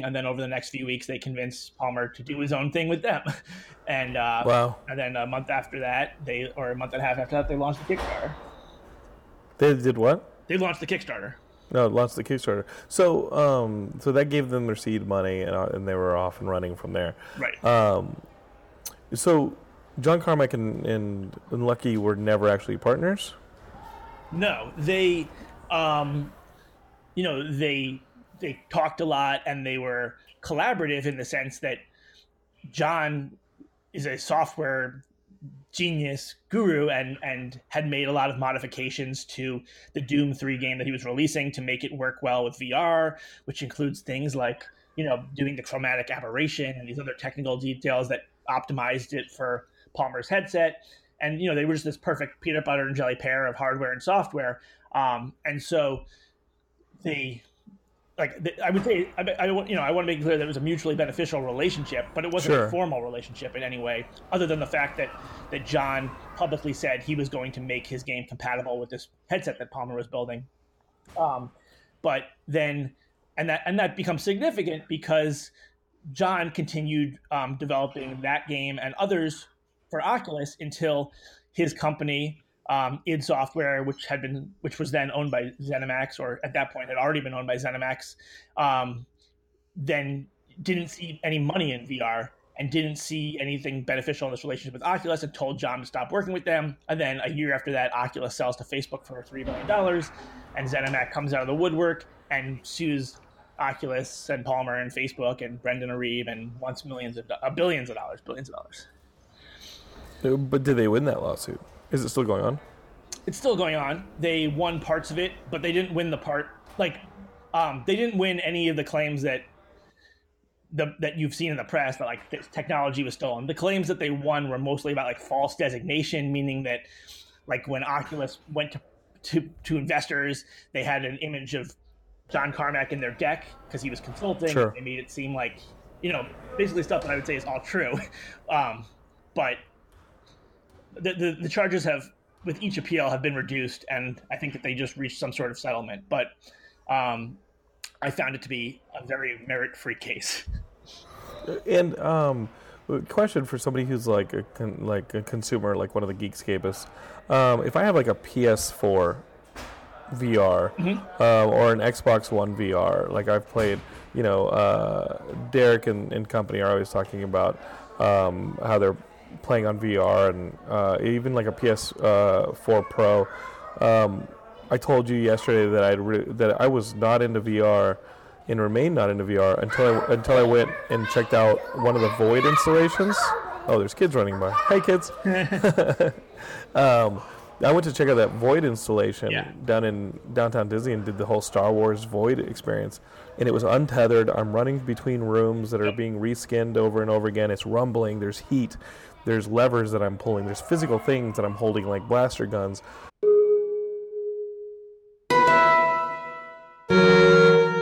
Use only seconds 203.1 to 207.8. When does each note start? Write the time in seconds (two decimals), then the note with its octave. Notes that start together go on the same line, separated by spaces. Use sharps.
203.23 G#4
205.30 B4
205.47 E5
206.90 E3 F#3 A#4